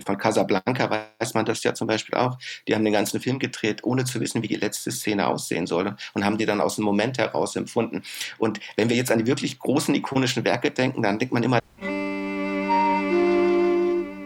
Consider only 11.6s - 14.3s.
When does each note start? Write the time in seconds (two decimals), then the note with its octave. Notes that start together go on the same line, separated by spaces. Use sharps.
11.78 G3 D4
12.69 A#5
13.10 F4